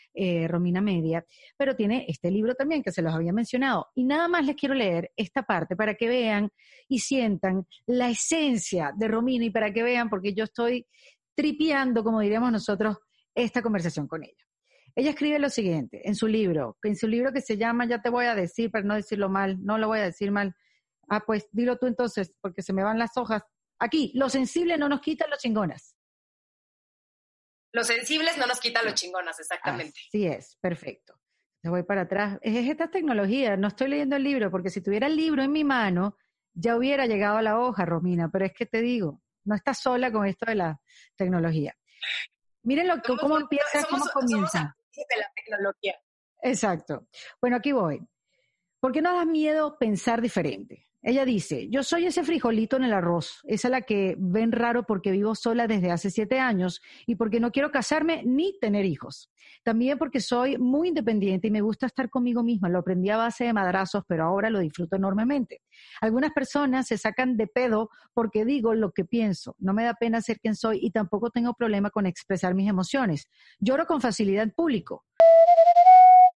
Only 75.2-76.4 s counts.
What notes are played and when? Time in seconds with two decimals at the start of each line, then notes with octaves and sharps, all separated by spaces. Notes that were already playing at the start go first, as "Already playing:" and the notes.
Already playing: E5
75.46 F5
75.56 E5
75.65 F5
75.75 F5
75.85 F#5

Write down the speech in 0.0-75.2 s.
eh, Romina Media, pero tiene este libro también que se los había mencionado. Y nada más les quiero leer esta parte para que vean y sientan la esencia de Romina y para que vean, porque yo estoy tripeando, como diríamos nosotros, esta conversación con ella. Ella escribe lo siguiente en su libro, en su libro que se llama, ya te voy a decir, para no decirlo mal, no lo voy a decir mal. Ah, pues dilo tú entonces, porque se me van las hojas. Aquí, lo sensible no nos quita los chingonas. Los sensibles no nos quita los chingonas, exactamente. Sí es, perfecto. Me voy para atrás. Es esta tecnología, no estoy leyendo el libro, porque si tuviera el libro en mi mano, ya hubiera llegado a la hoja, Romina, pero es que te digo, no estás sola con esto de la tecnología. Miren lo que, cómo empieza, cómo comienza. de la tecnología. Exacto. Bueno, aquí voy. ¿Por qué no da miedo pensar diferente? Ella dice, yo soy ese frijolito en el arroz, esa es la que ven raro porque vivo sola desde hace siete años y porque no quiero casarme ni tener hijos. También porque soy muy independiente y me gusta estar conmigo misma. Lo aprendí a base de madrazos, pero ahora lo disfruto enormemente. Algunas personas se sacan de pedo porque digo lo que pienso. No me da pena ser quien soy y tampoco tengo problema con expresar mis emociones. Lloro con facilidad en público